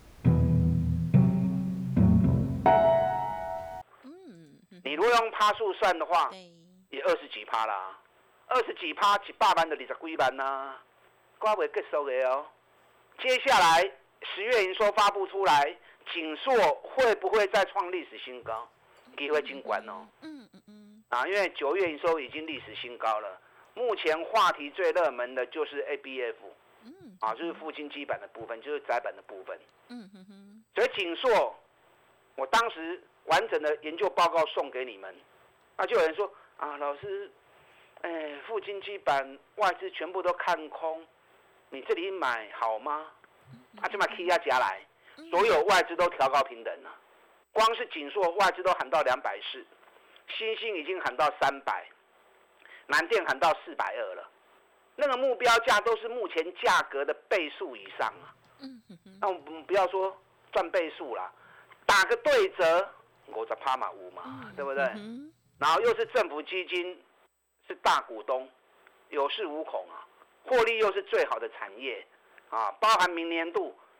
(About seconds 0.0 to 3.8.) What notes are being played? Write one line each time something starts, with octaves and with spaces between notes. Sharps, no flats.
D#1 E2 B2 E3
C3 F#3
E2 A2 F#3
F1 C2
E5 F#5 G#5 A#5